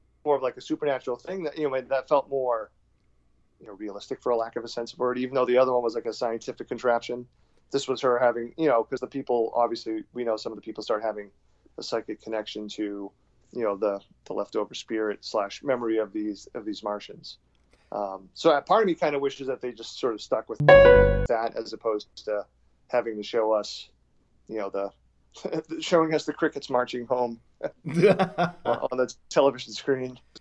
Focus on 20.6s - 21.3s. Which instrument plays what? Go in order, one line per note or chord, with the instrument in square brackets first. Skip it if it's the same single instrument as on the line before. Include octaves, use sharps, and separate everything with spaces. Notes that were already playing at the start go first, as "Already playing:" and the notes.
Already playing: [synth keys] D3
[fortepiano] C#5
[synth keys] G1
[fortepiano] B4
[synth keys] G1